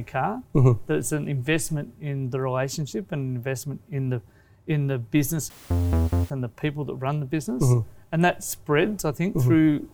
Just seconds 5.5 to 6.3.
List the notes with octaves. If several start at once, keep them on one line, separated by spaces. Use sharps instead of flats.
F2
E2
F2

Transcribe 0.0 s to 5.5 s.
a car. Mm-hmm. That it's an investment in the relationship and an investment in the in the business